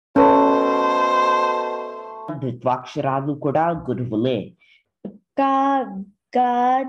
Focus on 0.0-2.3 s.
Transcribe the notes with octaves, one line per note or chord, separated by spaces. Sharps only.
B2 A3 C#4 B4 C5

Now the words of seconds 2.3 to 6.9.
ద్విత్వాక్షరాలు కూడా గురువులే. గా గా